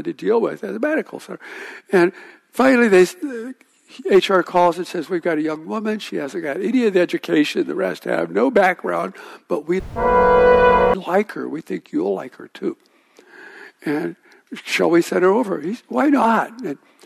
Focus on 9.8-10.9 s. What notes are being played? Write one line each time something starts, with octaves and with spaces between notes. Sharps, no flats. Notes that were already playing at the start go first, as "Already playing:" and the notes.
A2 F#3 A#3 B4